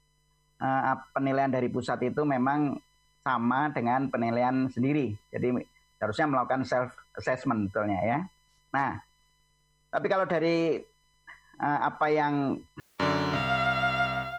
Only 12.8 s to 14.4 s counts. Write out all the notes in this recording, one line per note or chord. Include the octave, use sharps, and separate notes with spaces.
F#2 D3 D5
C2 F5